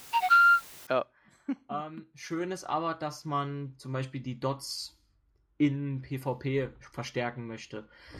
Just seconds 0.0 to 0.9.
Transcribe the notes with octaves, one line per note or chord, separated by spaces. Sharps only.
A#5
F#5
F6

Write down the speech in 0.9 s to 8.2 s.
Ja. ähm, schön ist aber, dass man zum Beispiel die Dots in PvP verstärken möchte.